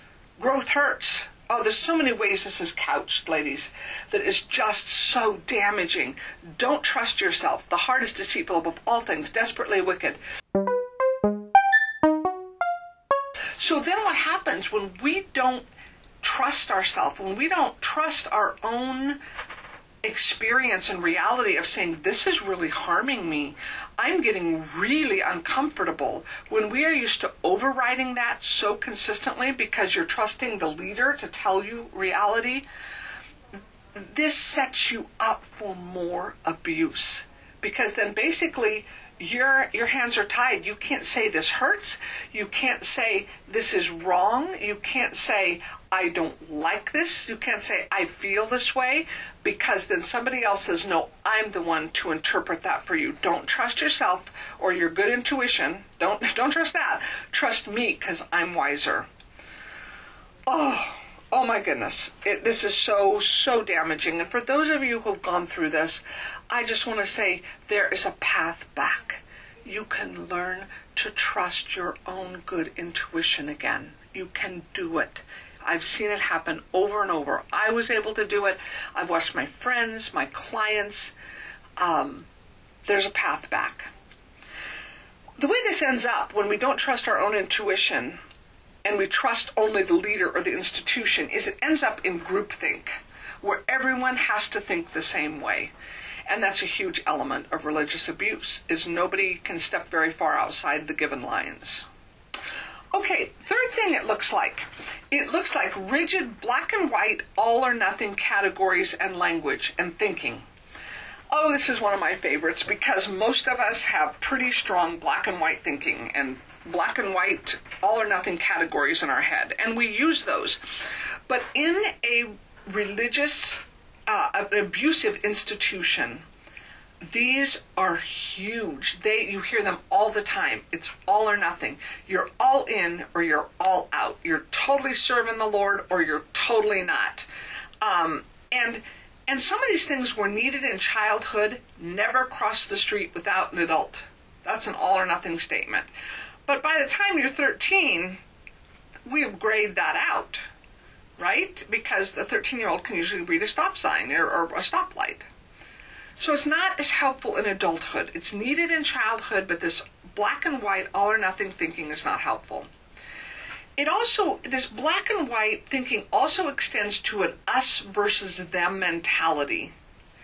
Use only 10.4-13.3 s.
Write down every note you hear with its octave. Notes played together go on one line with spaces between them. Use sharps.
G3
B4
C5
G#3
G5
A6
D#4
F#4
F5
C#5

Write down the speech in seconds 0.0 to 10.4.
Growth hurts. Oh, there's so many ways this is couched, ladies, that is just so damaging. Don't trust yourself. The heart is deceitful above all things, desperately wicked.